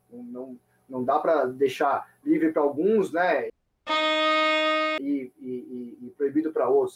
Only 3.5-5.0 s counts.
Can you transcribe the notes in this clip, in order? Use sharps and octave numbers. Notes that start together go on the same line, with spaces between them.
D#4